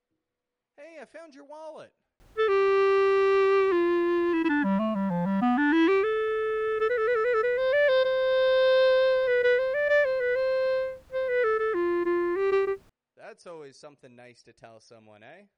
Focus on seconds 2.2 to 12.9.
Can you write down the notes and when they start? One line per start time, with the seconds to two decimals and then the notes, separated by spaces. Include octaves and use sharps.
2.38 A4
2.48 G4
3.72 F4
4.34 E4
4.44 E4
4.49 D4
4.64 G3
4.79 A3
4.95 G3
5.10 F3
5.26 G3
5.41 B3
5.58 D4
5.72 E4
5.88 G4
6.03 A4
6.80 A4
6.90 B4
6.98 A4
7.08 B4
7.15 A4
7.24 B4
7.34 A4
7.43 B4
7.58 C5
7.73 D5
7.89 C5
8.04 C5
9.28 B4
9.43 B4
9.59 C5
9.74 D5
9.89 D5
10.05 C5
10.20 B4
10.36 C5
11.12 C5
11.29 B4
11.44 A4
11.59 A4
11.74 F4
12.05 F4
12.36 G4
12.52 G4
12.67 G4